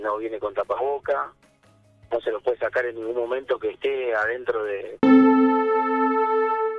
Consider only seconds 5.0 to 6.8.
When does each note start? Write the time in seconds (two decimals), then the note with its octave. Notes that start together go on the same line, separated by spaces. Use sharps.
5.03 C4 A4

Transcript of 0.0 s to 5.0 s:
no viene con tapaboca, no se lo puede sacar en ningún momento que esté adentro de,